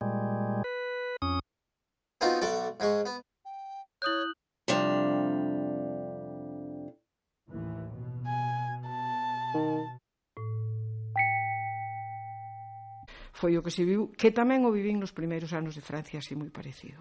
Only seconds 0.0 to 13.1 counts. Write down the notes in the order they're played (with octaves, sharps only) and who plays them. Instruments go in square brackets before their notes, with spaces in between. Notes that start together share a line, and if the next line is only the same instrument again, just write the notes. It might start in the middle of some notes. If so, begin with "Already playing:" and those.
[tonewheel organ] A#2 G3 G#3
B4
F2 C#4 D#6
[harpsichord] B3 C4 D#4 F4 F#4
B1 F#4 A4 D5
G#2 G#3 C#6
B3
[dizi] G5
[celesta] E4 D#6 G6 [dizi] C#5 [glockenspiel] F#6 F#7
[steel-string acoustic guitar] F2 C3 G3 D4 F5
[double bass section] A1 D#2 E3
B2
[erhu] G#5
A5
[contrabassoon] D#3
[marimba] A2
[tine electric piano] G5 B6 C#7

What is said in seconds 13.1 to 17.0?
foi o que se viu, que tamén o vivín nos primeiros anos de Francia así moi parecido.